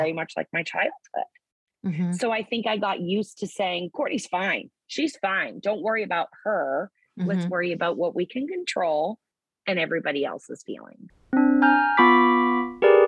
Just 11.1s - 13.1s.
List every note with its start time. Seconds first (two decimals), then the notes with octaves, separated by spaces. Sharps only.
11.33 C4 D4
11.62 G#5 A#5 F6 G6
11.97 B3 F4 B5 C#6 D6 B6
12.82 G4 G#4 A#4 B4 D5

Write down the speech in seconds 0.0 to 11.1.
very much like my childhood. Mhm. So I think I got used to saying, Courtney's fine. She's fine. Don't worry about her. Let's Mhm. worry about what we can control and everybody else's feelings.